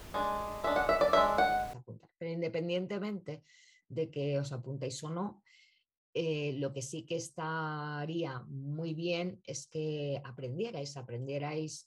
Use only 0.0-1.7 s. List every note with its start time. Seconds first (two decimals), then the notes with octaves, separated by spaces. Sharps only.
0.14 G#3 D4
0.64 G#3 E5
0.67 D4
0.76 F#5
0.89 E5
1.01 D5
1.13 G#3 D4 E5
1.38 F#5